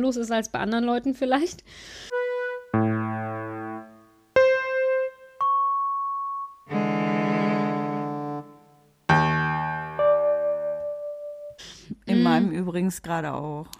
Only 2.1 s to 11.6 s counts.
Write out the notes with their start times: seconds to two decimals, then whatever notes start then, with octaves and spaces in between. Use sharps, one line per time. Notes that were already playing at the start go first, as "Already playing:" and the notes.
2.11 B4
2.74 A2
4.36 C5
5.41 C#6
6.70 D3 E3 G#3
9.09 D#2
9.99 D5